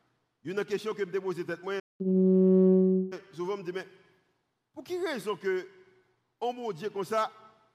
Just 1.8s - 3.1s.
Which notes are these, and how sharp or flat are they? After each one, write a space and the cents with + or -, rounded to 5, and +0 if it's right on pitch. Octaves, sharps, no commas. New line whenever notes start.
F#3 +20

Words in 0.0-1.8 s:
Il y a une question que je me pose tête,